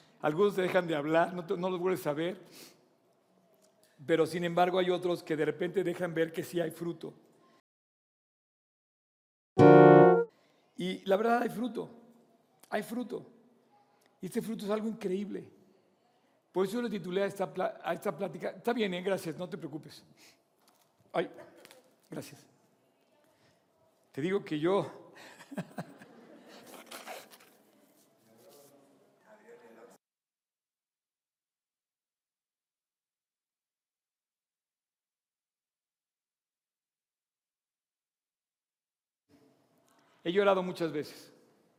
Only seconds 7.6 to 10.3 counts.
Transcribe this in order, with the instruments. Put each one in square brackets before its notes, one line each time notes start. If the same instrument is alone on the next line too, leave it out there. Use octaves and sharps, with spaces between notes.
[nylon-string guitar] D3 [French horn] F3 [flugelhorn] F#4 [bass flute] A#4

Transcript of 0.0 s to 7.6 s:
Algunos te dejan de hablar, no, no los vuelves a ver. Pero sin embargo hay otros que de repente dejan ver que sí hay fruto.